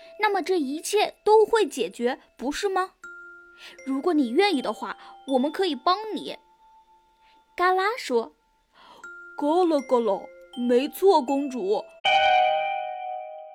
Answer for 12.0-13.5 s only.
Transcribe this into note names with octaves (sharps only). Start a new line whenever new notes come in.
D#5 F#5 G5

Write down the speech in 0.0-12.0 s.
那么这一切都会解决，不是吗？如果你愿意的话，我们可以帮你。”嘎啦说：“嘎啦嘎啦。”没错，公主，